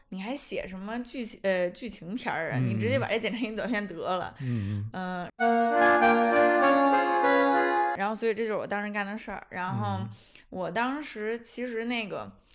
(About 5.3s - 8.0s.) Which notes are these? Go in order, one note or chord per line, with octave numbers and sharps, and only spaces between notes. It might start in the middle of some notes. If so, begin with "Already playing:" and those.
A#3 F#5
D4 F4
G#5
A#3 G5
D4 F4 D5
C#4 C#5
F4 G#4 C5
C#4 B4
F4 G#4